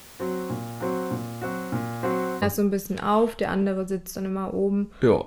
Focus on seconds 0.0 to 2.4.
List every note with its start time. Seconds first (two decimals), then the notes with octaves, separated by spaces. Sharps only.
0.19 F#3 C4 F#4
0.50 A#2
0.80 F#3 C4 F#4
1.11 A#2
1.41 F#3 C4 F#4
1.72 A#2
2.03 F#3 C4 F#4